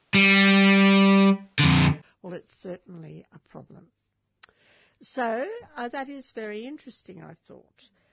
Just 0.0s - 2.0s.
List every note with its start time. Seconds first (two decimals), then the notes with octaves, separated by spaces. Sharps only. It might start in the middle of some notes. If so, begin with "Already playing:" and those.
0.15 G3
1.59 F2 D3